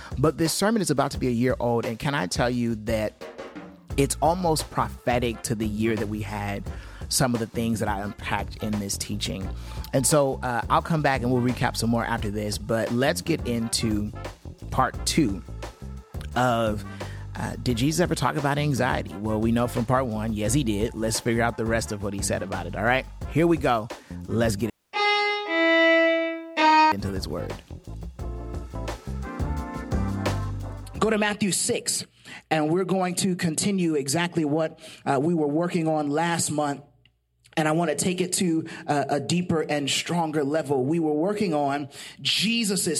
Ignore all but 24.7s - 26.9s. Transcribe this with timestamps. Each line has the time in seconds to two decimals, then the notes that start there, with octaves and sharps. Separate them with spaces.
24.94 G#4
25.48 E4
26.57 D#4